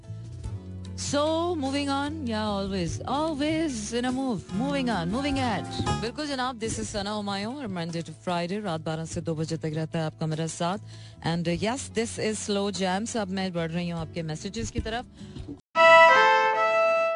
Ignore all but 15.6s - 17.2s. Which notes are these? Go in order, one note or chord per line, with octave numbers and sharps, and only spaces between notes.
E5 B5
A4 C5
E5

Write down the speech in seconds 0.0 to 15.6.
So moving on, yeah, always, always in a move, moving on, moving ahead. बिल्कुल जनाब, दिस इज़ सना हुमायूं और मंडे टू फ्राइडे रात 12 से 2 बजे तक रहता है आपका मेरा साथ। And yes this is slow jams अब मैं बढ़ रही हूँ आपके मैसेजेस की तरफ़।